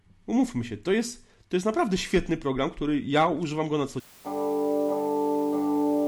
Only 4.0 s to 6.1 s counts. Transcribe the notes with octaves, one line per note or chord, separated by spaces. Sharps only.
G2 D3 G3 D4
G2 D3 G3 D4
G2 D3 G3 D4